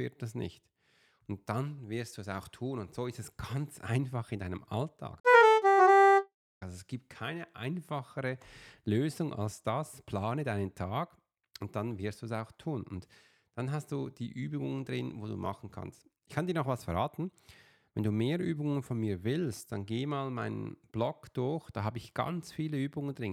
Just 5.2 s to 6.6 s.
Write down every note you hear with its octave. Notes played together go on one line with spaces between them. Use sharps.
B4
A#4
A4
G4
F#4
G4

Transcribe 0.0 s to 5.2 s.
wird das nicht. Und dann wirst du es auch tun. Und so ist es ganz einfach in deinem Alltag.